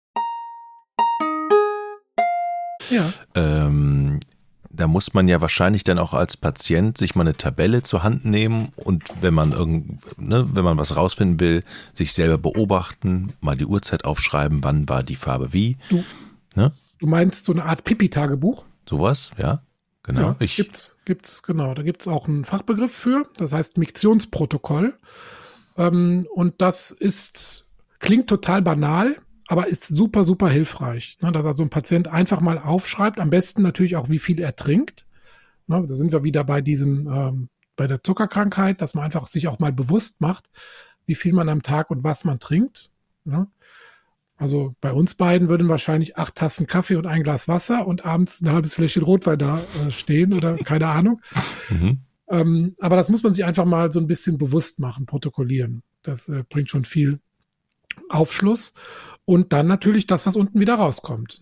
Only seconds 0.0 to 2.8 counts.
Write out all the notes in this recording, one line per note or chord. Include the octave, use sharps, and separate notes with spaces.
A#5
A#5
D#4
G#4
F5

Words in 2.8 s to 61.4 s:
Ja. Ähm, da muss man ja wahrscheinlich dann auch als Patient sich mal eine Tabelle zur Hand nehmen und wenn man irgend, ne, wenn man was rausfinden will, sich selber beobachten, mal die Uhrzeit aufschreiben, wann war die Farbe wie. Du, ne? du meinst so eine Art Pipi-Tagebuch? Sowas, ja. Genau. Ja, ich. Gibt's, gibt's, genau. Da gibt's auch einen Fachbegriff für, das heißt Miktionsprotokoll. Ähm, und das ist, klingt total banal, aber ist super, super hilfreich, ne, dass also ein Patient einfach mal aufschreibt, am besten natürlich auch, wie viel er trinkt. Ne, da sind wir wieder bei diesem, ähm, bei der Zuckerkrankheit, dass man einfach sich auch mal bewusst macht, wie viel man am Tag und was man trinkt. Ne? Also bei uns beiden würden wahrscheinlich acht Tassen Kaffee und ein Glas Wasser und abends ein halbes Fläschchen Rotwein da äh, stehen oder keine Ahnung. Mhm. Ähm, aber das muss man sich einfach mal so ein bisschen bewusst machen, protokollieren. Das äh, bringt schon viel Aufschluss. Und dann natürlich das, was unten wieder rauskommt.